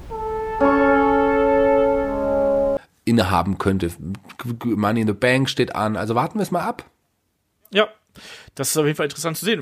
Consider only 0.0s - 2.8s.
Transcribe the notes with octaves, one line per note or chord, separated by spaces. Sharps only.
A4
C#4 A4 C#6
G#3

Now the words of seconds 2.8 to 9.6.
innehaben könnte. Money in the Bank steht an, also warten wir es mal ab. Ja, das ist auf jeden Fall interessant zu sehen.